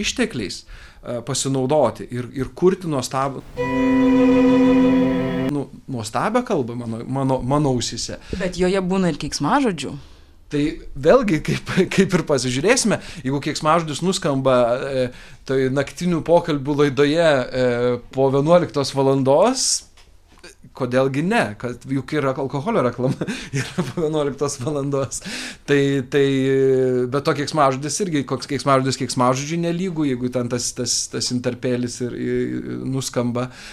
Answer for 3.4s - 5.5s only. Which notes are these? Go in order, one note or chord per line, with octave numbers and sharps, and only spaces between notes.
C3 F3 C4 B4